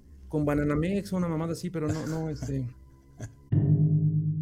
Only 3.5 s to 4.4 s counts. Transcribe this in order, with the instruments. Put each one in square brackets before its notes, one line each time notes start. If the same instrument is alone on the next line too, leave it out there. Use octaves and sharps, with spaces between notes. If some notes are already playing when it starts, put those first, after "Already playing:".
[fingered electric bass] G#2 D3 D#3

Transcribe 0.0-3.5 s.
con Bananamex o una mamada así, pero no, no, este.